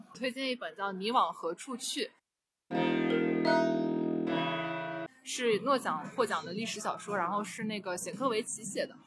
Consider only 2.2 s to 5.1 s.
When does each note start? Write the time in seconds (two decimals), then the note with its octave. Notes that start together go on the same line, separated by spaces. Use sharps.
2.71 E1 D#3 F3
3.10 A#4
3.45 D#4 E5 F#6
4.27 A2 C#3 E3